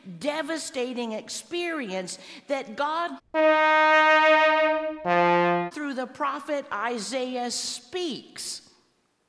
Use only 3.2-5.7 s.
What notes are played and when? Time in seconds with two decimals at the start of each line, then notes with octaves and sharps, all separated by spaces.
3.35 D#4
5.05 F3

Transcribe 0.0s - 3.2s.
devastating experience that God,